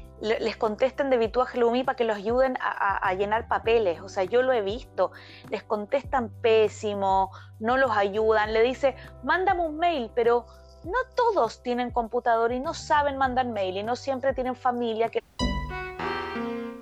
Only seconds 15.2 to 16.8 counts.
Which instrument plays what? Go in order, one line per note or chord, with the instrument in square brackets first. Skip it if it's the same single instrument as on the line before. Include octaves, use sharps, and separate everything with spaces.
[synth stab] G1 C2 B5
[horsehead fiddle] F#4
[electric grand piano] E2 [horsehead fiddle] F4 G4
[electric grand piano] A#3 [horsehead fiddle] C4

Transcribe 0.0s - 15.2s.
les contesten de Vituaje Lumi para que los ayuden a, llenar papeles. O sea, yo lo he visto. Les contestan pésimo, no los ayudan. Le dice, mándame un mail, pero no todos tienen computador y no saben mandar mail y no siempre tienen familia que